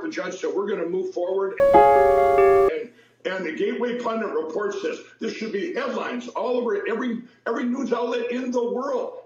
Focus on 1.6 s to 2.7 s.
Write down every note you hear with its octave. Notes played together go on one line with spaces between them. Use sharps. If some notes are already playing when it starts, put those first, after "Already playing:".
Already playing: C#5
G#4 F5
G4
F5
G4